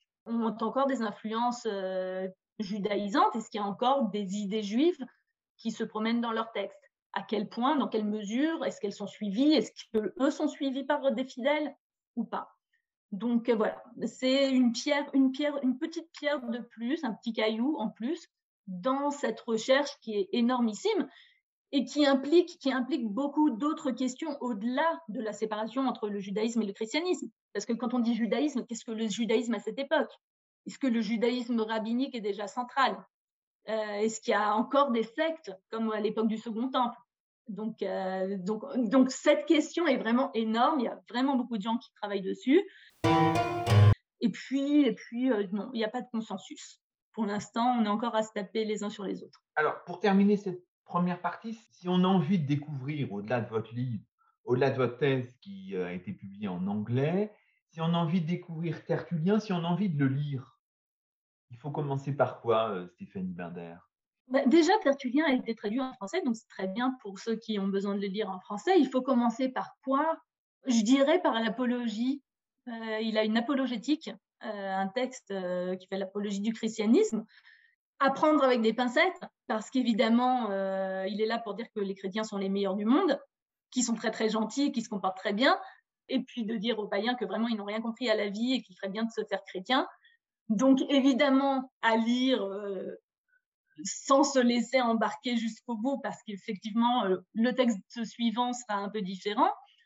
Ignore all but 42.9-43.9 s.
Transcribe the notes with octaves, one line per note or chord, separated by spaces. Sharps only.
D#3 E3 E4
F4
G#2 B2